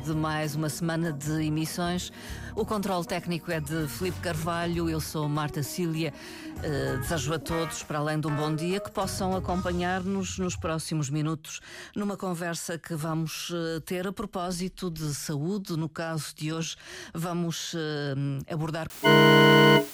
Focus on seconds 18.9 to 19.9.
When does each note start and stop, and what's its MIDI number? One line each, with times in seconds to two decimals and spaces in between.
19.05 19.76 50
19.05 19.76 56
19.05 19.76 64
19.05 19.76 70
19.05 19.76 84
19.05 19.76 90